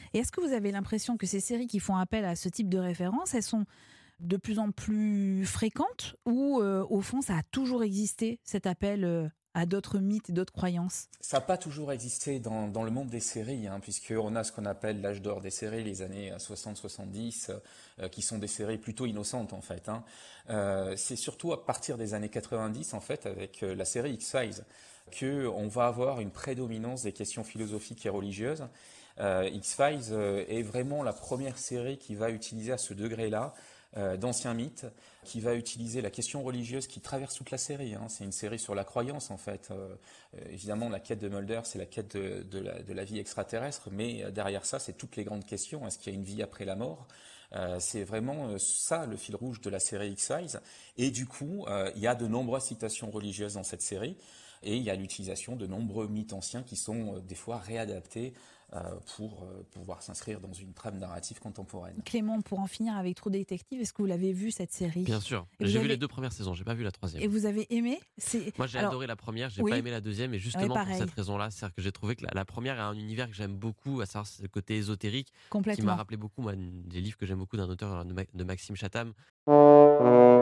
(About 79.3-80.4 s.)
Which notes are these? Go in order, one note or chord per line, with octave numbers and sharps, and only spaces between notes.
D3
B2